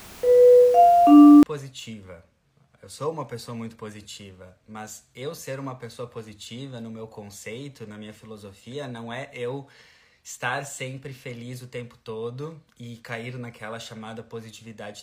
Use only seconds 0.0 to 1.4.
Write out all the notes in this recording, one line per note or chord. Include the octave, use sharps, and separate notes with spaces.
B4
F5
D4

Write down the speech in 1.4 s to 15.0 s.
positiva. Eu sou uma pessoa muito positiva, mas eu ser uma pessoa positiva no meu conceito, na minha filosofia, não é eu estar sempre feliz o tempo todo e cair naquela chamada positividade